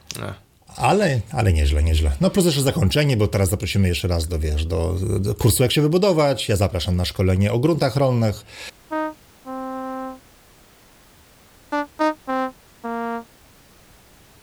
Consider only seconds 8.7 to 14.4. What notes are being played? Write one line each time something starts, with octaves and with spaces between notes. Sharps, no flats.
D#4
C4
D4
D#4
C4
A#3